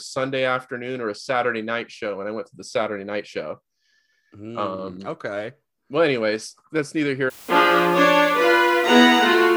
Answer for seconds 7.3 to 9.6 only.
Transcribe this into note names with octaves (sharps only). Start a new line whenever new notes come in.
F3 D4 G#4
D4 C#5
F4 B4
B3 E4 G#4 F#5 A#5
A3 F4 F#4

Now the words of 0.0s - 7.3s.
Sunday afternoon or a Saturday night show, and I went to the Saturday night show. Hmm, Um, okay. Well, anyways, that's neither here